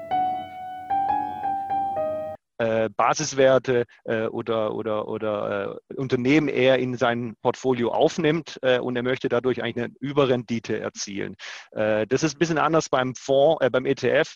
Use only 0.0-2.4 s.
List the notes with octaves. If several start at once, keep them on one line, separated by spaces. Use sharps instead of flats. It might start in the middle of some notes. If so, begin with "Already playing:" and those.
Already playing: E5
F#5
G5
G#5
G5
G5
D#5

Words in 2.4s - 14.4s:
äh, Basiswerte äh, oder, oder, oder äh, Unternehmen er in sein Portfolio aufnimmt äh, und er möchte dadurch eigentlich eine Überrendite erzielen. Äh, das ist ein bisschen anders beim Fonds, äh, beim ETF.